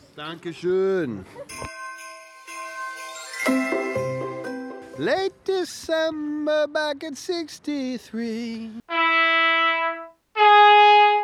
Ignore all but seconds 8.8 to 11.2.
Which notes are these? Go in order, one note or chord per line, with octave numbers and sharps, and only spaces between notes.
E4
G#4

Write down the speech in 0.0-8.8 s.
Dankeschön. Late December back in 63.